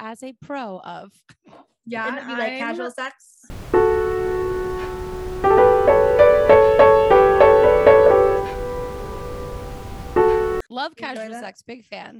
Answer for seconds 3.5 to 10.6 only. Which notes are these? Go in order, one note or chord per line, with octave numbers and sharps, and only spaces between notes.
F#4 A4
G4
A4
G4 B4
A4 C#5
B4 D5
A4 C#5
A4 C#5
G4 B4
A4 C#5
B4 D5
A4 C#5
C#5
G4 B4
F#4 A4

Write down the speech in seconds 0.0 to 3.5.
as a pro of. Yeah, And you like I'm- casual sex?